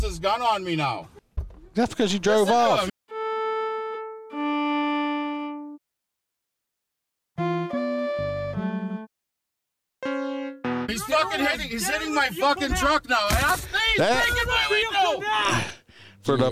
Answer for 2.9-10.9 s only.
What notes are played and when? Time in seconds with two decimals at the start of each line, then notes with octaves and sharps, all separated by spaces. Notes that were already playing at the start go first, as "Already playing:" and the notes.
3.13 A4
4.34 D4
7.38 E3 F4
7.73 B3 D5
8.18 G1
8.56 F#3 G3 A3
10.03 C#4 C5
10.64 E2 B2 B3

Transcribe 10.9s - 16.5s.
He's fucking hitting. He's hitting my fucking truck now. That's. He's That- breaking my window. For the